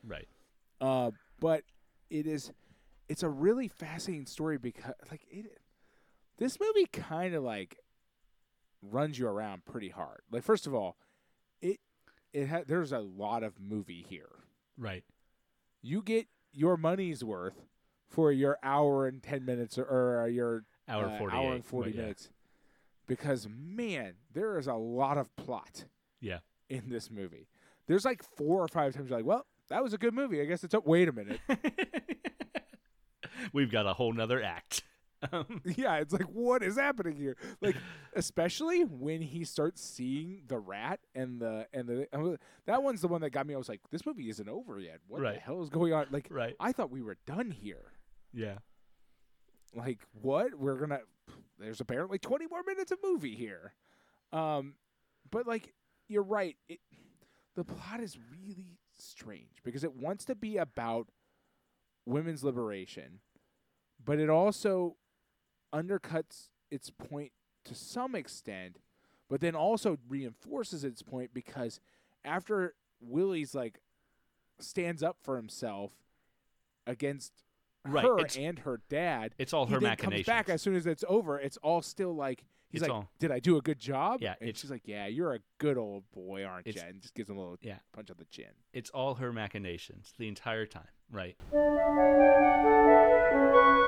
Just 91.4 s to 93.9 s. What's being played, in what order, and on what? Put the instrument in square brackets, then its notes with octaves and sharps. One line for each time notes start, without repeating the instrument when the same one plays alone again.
[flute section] D4 D5
D4 E5
C#5 F#5
D4 G5
D4 F#5
A4 F#5
B4 E5
B4
C#4
B4 C#6